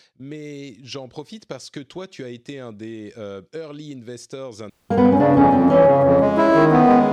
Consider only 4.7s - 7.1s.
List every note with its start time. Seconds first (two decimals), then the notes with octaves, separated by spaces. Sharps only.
4.90 A#3
4.98 B3
5.05 C4
5.12 C#4
5.19 C#3 D4
5.36 F2 C#4
5.52 F2 C4
5.70 E3 C#4
5.86 C#3
6.03 F2
6.20 G#3
6.37 E4
6.55 D#3
6.71 B3
6.88 G#3